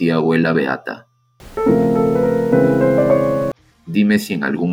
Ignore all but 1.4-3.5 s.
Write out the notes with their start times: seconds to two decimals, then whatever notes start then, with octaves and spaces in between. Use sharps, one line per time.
1.57 A4
1.66 C#3 F3 A3 C4 A#4
1.95 A4
2.15 B4
2.23 A#4
2.52 C#3 E3 G#3 C4 B4
2.81 C5
2.98 D5
3.10 C#5